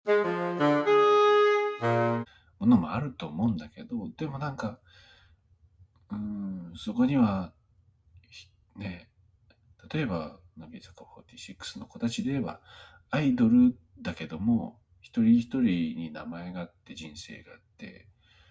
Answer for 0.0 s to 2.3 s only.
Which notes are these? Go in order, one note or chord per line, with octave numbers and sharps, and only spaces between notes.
G#3
F3
D3
G#4
A#2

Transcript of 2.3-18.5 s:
ものもあると思うんだけど、でもなんか、うん、そこには、ね、例えば、乃木坂46の子たちで言えば、アイドルだけども、一人一人に名前があって人生があって、